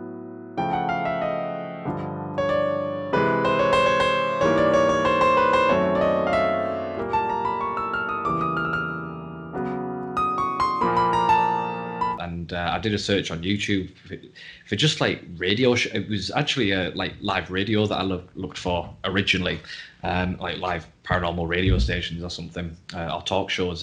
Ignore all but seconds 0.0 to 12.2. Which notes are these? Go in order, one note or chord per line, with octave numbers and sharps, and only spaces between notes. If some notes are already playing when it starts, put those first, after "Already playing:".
Already playing: A2 F#3 B3
C#3 F3 A3 G5
F#5
F5
E5
D#5
G2 D3 F3
C#5
D5
C3 E3 G#3 B4
C5
C#5
C5
C#5
C5
G#2 E3 G3 A#3 C#5
D5
C#5
C#5
C5
C5
B4
C5
F#2 D#3 F#3 A3 C4 C#5
D5
D#5
F5
E5
A#2 G3 A#3
A5
A#5
B5
C#6
E6
F6
D#6
E2 C#3 E3 G3 A#3 D6
D#6
F6
E6
F6
C#3 F#3 B3
D#6
C#6
C6
A#2 F3 A#3 B5
B5
A#5
A5
B5